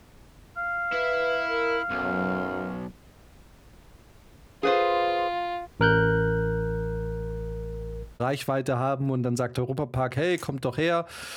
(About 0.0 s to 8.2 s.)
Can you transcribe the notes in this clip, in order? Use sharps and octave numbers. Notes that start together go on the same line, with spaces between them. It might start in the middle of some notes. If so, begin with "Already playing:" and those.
F5
E4 B4 E5
A#4
B1 F#2
F4 G#4 B4 C5
A1 A#4 F#6 G6